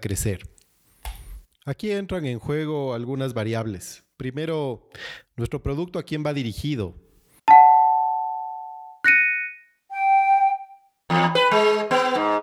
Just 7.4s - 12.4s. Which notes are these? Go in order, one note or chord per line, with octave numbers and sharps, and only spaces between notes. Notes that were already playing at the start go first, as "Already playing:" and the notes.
F#5 A5
F#6 A#6 C#7 D#7
G5
E2
B4
G#3
B3
G#2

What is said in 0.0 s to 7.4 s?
crecer. Aquí entran en juego algunas variables. Primero, nuestro producto a quién va dirigido,